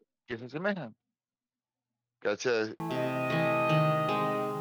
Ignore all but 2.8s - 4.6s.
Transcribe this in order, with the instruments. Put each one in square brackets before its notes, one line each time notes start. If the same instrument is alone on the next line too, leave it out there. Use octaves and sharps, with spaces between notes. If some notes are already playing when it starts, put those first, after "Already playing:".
Already playing: [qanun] E3 A3
[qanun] C3 [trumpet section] D#5
[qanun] E3 A3
D#3
G#3 C4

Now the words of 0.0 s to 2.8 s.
que se asemejan. ¿Cachai?